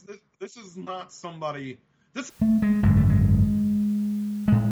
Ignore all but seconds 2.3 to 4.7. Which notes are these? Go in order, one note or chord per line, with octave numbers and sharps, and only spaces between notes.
A3
G#3
G#1 F#2 D3 G#3
A3
G#3
A2 G#3